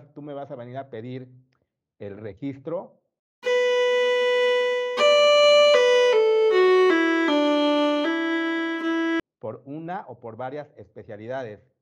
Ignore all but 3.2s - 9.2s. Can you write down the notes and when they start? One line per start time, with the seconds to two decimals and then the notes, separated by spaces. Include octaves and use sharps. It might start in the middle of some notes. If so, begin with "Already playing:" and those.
3.43 B4
4.97 D5
5.74 B4
6.12 A4
6.52 F#4
6.90 E4
7.28 D4
8.05 E4
8.82 E4